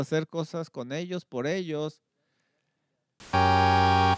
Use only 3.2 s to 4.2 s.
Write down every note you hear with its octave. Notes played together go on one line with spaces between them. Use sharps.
F#2 G4 A#4 C#5 G5 G#5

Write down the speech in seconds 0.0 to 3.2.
hacer cosas con ellos, por ellos